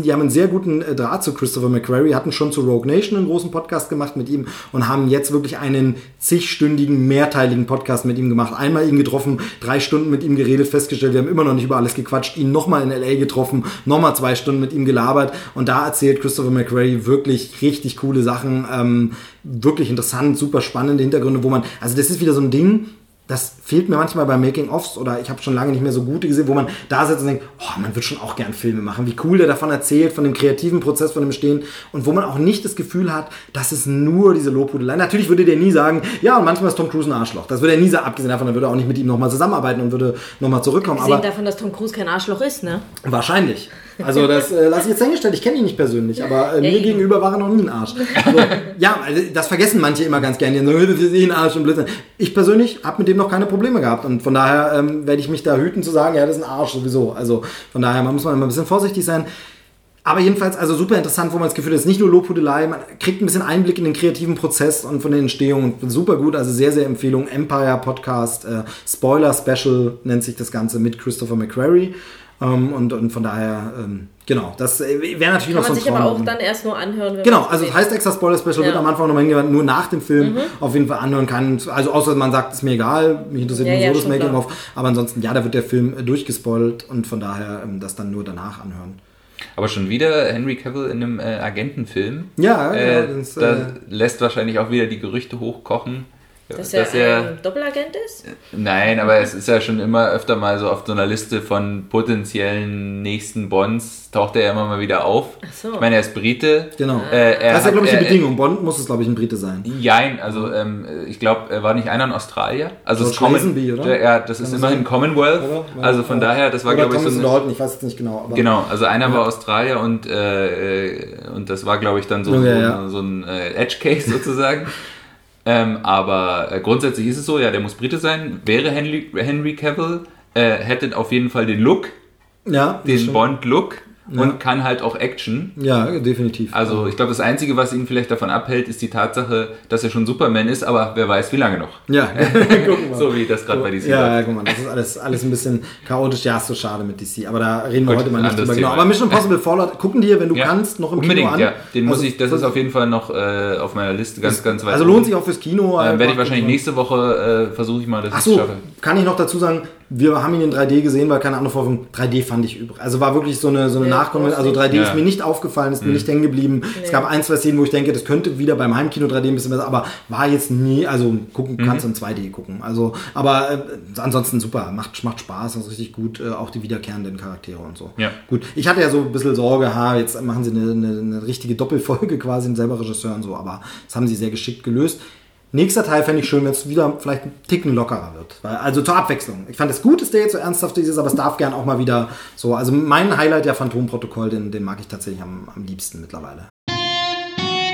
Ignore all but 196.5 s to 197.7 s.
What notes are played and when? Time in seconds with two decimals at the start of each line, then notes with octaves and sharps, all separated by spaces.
196.68 F4
197.38 F#4